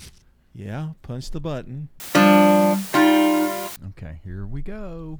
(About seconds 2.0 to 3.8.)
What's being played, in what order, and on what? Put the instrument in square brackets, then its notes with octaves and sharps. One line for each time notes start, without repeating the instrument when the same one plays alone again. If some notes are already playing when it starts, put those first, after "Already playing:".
[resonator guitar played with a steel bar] F3 D4 [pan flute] G3
[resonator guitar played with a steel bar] G3 F4 [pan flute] D#4